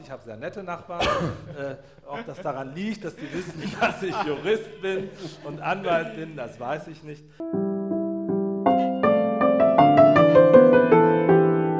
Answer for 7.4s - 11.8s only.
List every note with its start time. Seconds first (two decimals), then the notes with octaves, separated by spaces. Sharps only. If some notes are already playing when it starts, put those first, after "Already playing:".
Already playing: E4
7.53 G3
7.91 E4
8.29 G3
8.66 C4 F5
9.03 A3 D5
9.41 C4 D5
9.60 E5
9.78 D3 F5
9.97 E5
10.16 E3 D5
10.35 C5
10.53 B3 C5
10.73 B4
10.91 E3 A4
11.28 E3 G4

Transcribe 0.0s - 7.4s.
Ich habe sehr nette Nachbarn. äh, ob das daran liegt, dass die wissen, dass ich Jurist bin und Anwalt bin, das weiß ich nicht.